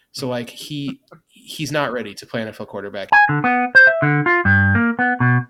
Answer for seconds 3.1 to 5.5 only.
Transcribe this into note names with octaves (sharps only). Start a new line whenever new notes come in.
G#5
D3
B3
C5
E5
D3
F4
G2
A#3
B3
B2